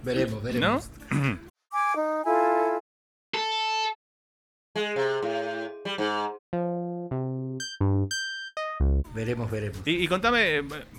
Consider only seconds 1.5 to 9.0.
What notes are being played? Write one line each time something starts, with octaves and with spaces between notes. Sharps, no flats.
G#5 D6
D#4
E4 F4 A4 G#5
A4
G#3
C3
A2
G3
G#2
F3
C3
G6
G2
G6
D#5
C#2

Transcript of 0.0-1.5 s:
Veremos, veremos. ¿No?